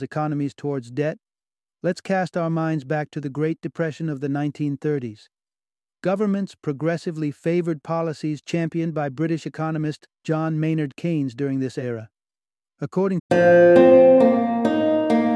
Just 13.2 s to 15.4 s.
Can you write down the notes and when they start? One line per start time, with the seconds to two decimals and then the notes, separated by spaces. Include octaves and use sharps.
13.31 F3
13.76 C4
14.20 A#3
14.65 D#4
15.10 A#3